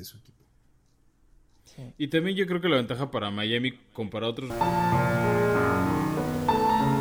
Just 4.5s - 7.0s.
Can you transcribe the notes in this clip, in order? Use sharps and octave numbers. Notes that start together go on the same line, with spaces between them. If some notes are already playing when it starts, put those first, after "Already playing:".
Already playing: A#2 A#3
F3 A5
A#2
G#3
F#2
D#3
B3
A3 A5
A#5
C#3